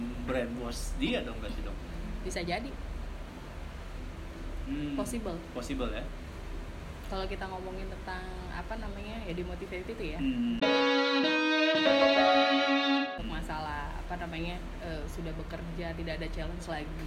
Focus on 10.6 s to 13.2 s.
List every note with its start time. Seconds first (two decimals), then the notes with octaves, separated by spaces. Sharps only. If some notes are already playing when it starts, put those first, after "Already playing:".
10.62 C#4 B4 D#5
11.24 D#4
11.75 D#4
11.85 C#4 C#5 E5
12.01 C#5 E5
12.16 D#5 F#5